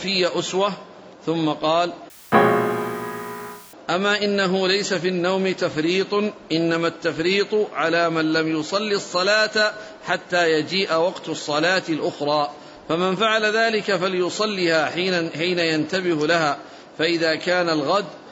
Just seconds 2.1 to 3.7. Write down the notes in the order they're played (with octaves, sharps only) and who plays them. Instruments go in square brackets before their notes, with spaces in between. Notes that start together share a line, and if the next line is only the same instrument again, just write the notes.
[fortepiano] A#1 B2 G#3 G#4 C#5 G5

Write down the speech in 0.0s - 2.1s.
في أسوة؟ ثم قال